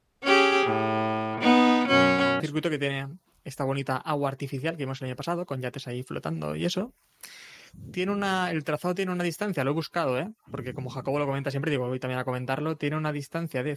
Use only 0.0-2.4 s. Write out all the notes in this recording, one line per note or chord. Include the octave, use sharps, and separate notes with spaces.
C#4 G4 G#4
A2
B3 D#4
F#2 B2 C#4